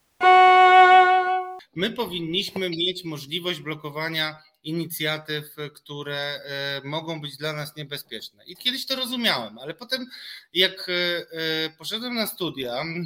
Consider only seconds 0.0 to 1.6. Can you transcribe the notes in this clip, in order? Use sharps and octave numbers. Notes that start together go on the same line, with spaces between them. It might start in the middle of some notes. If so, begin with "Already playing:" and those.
F#4